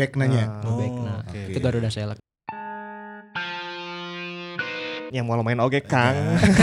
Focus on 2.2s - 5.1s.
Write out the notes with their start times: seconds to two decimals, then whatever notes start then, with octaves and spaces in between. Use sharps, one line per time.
2.49 G#3 A5
3.36 F3 A5 F6 G6
4.59 A#3 D#4 B4 C5 F#6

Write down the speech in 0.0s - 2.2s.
back nanya. Anu back nah. Itu Garuda Select.